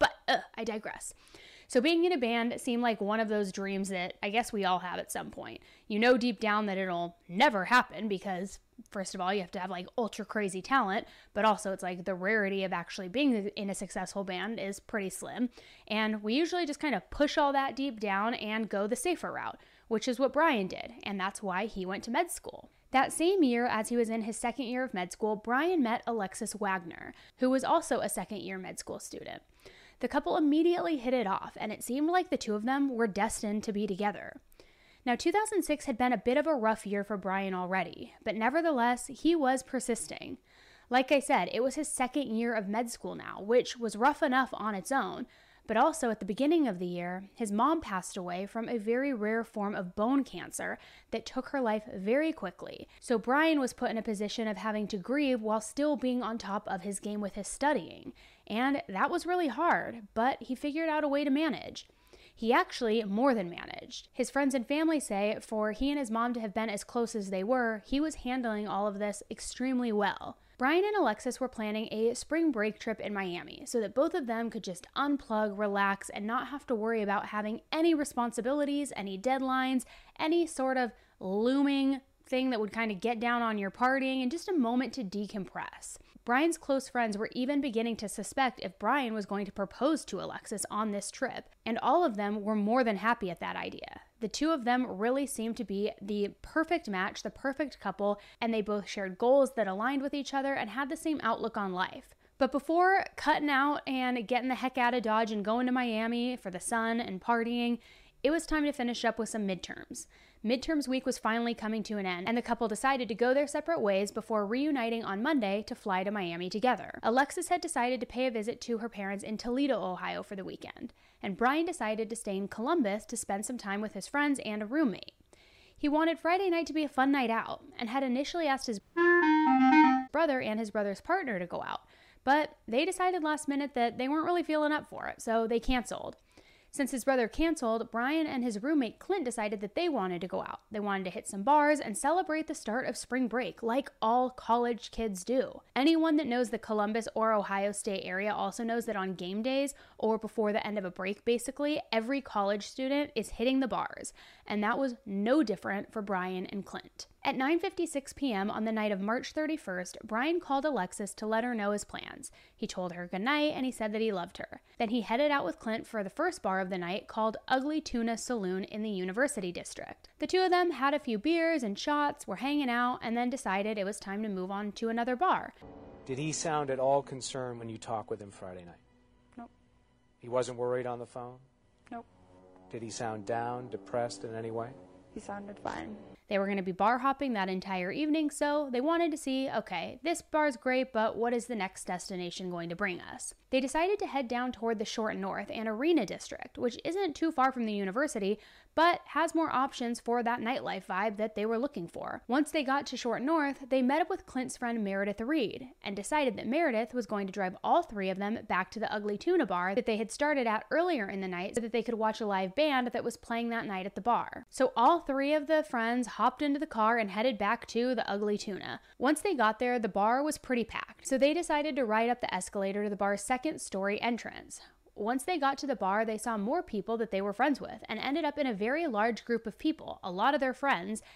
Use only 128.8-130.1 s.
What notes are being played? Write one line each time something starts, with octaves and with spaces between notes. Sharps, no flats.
F4
D#4
C4
C4
D#4
C4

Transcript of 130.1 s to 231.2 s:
brother and his brother's partner to go out, but they decided last minute that they weren't really feeling up for it, so they canceled. Since his brother canceled, Brian and his roommate Clint decided that they wanted to go out. They wanted to hit some bars and celebrate the start of spring break, like all college kids do. Anyone that knows the Columbus or Ohio State area also knows that on game days, or before the end of a break basically, every college student is hitting the bars. And that was no different for Brian and Clint. At 9:56 p.m. on the night of March 31st, Brian called Alexis to let her know his plans. He told her goodnight and he said that he loved her. Then he headed out with Clint for the first bar of the night called Ugly Tuna Saloon in the University District. The two of them had a few beers and shots, were hanging out, and then decided it was time to move on to another bar. Did he sound at all concerned when you talked with him Friday night? Nope. He wasn't worried on the phone? Nope. Did he sound down, depressed in any way? He sounded fine. They were going to be bar hopping that entire evening, so they wanted to see okay, this bar's great, but what is the next destination going to bring us? They decided to head down toward the Short North and Arena District, which isn't too far from the university, but has more options for that nightlife vibe that they were looking for. Once they got to Short North, they met up with Clint's friend Meredith Reed and decided that Meredith was going to drive all three of them back to the Ugly Tuna bar that they had started at earlier in the night so that they could watch a live band that was playing that night at the bar. So all three of the friends hopped into the car and headed back to the Ugly Tuna. Once they got there, the bar was pretty packed, so they decided to ride up the escalator to the bar's second story entrance. Once they got to the bar, they saw more people that they were friends with and ended up in a very large group of people, a lot of their friends,